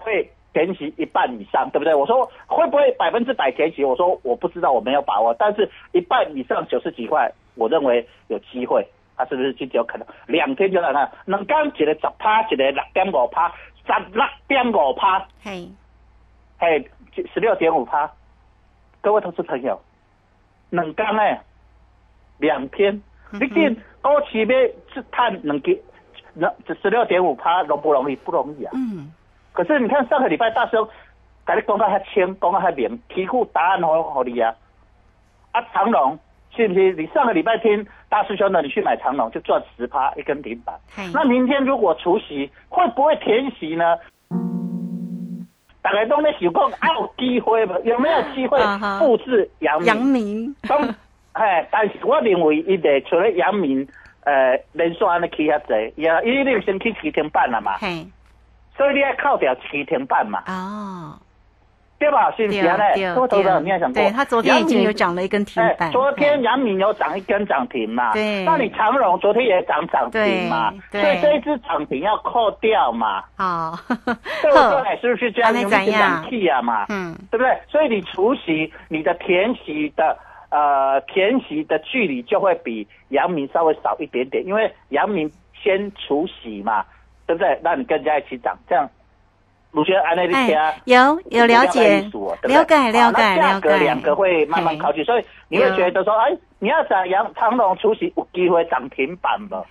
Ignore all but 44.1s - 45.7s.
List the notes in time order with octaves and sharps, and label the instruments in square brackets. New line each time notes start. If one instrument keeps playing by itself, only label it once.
[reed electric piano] F3 F#3 A#3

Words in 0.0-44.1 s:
会填息一半以上，对不对？我说会不会百分之百填息？我说我不知道，我没有把握，但是一半以上九十几块，我认为有机会。啊是不是就有可能两天就来了？两天一个十趴，一个六点五趴，十六点五趴，嘿，嘿，十六点五趴。各位投资朋友，两天呢，两天，你见股市要是探两个，那十六点五趴容不容易？不容易啊。嗯，可是你看上个礼拜大兄，跟你讲到遐清，讲到遐明，题库答案好好你啊。啊，长龙是不是？你上个礼拜听大师兄的，你去买长龙就赚十趴一根停板。那明天如果除夕，会不会填息呢？